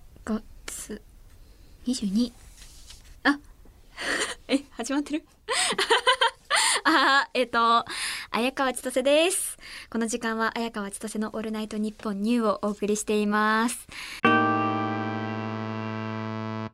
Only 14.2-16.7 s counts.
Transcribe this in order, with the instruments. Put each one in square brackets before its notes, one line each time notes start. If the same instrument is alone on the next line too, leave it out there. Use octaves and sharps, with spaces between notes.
[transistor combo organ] A2 [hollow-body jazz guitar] A#3 D#4 [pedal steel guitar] G4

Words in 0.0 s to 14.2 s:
月22。あ、え、始まってる？あー、えっ、と、綾川千歳です。ここの時間は綾川千歳のオールナイトニッポンニューをお送りしています。